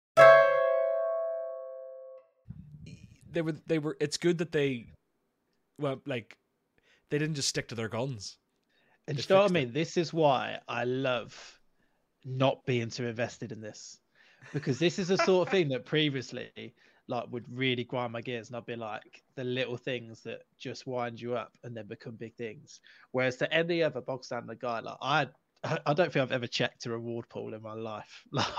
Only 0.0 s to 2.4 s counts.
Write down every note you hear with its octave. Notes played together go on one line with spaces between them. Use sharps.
C5 C#5 E5